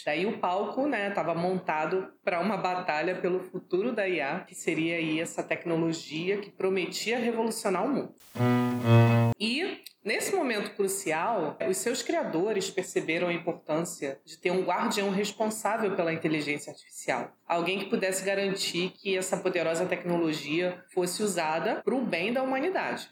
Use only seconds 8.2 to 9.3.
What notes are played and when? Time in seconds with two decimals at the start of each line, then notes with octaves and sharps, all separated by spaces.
8.37 B2
8.82 A#2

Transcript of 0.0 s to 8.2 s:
Daí o palco, né, estava montado para uma batalha pelo futuro da IA, que seria aí essa tecnologia que prometia revolucionar o mundo.